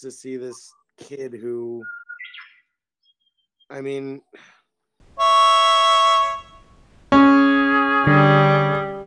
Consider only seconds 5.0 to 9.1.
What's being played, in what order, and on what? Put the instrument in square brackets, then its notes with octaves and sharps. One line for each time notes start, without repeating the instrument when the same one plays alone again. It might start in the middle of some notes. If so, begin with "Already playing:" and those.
[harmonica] C#5 E5
[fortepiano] C#4 [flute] G#4
[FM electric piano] D3 [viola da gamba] G3